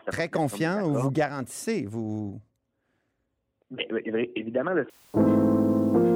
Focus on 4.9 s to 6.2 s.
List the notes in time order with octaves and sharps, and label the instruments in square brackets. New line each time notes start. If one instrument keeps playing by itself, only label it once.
[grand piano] G#2 E3 A3 C4
F3 A#3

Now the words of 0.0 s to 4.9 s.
Très confiant ou vous garantissez? Vous... Mais, mais, évidemment,